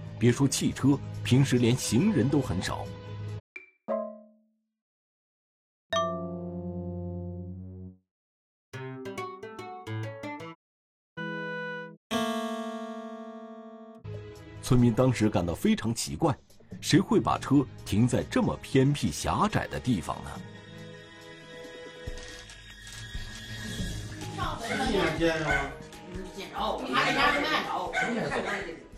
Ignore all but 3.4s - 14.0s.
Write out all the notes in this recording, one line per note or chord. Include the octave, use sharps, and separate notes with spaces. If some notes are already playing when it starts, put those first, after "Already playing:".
D7
A3 C#5 D#5 E5 C6
F#2 F3 E5 D6
C3
G3
F#4
A3
F#4
A2
C#4
D4
E3
E3 G#3 B4
A3 A#3